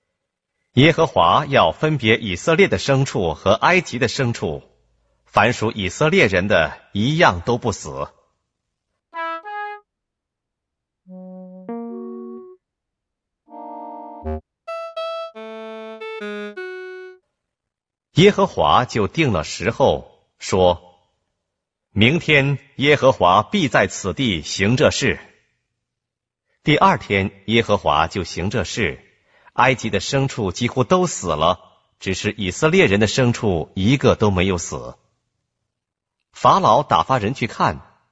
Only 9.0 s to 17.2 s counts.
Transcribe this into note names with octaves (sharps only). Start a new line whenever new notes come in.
E4
G#4
F#3
A#3
F#4
A#3 D4 D#4
D#2
E5
E5
A3
A4
G#3
F#4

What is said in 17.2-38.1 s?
耶和华就定了时候，说：明天耶和华必在此地行这事。第二天，耶和华就行这事，埃及的牲畜几乎都死了，只是以色列人的牲畜一个都没有死。法老打发人去看。